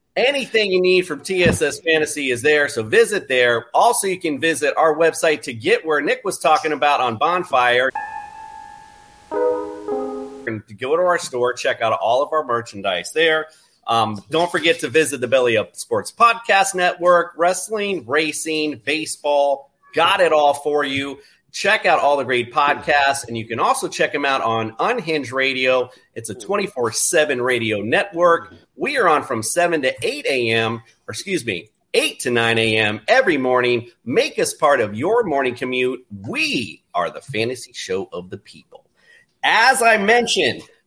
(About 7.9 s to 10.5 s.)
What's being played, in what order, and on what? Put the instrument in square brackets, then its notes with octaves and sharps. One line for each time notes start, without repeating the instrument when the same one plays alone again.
[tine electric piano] G#5 A5
[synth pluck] D#4 G#4 B4
C4 G#4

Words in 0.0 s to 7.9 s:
Anything you need from TSS Fantasy is there, so visit there. Also, you can visit our website to get where Nick was talking about on Bonfire